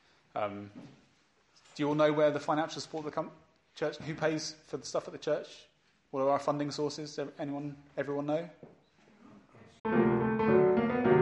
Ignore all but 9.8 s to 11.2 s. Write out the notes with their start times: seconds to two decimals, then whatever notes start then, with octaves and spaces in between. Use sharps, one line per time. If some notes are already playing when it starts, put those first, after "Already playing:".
9.85 A3
9.92 D2 C3 F3 A#3
10.20 A3
10.39 A3
10.48 F#2 D3 F#3
10.77 A#3
10.90 B3
11.04 C3 D#3 F#3 A#3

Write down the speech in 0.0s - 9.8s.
um, do you all know where the financial support of the com- church, who pays for the stuff at the church? What are our funding sources? Anyone, everyone know?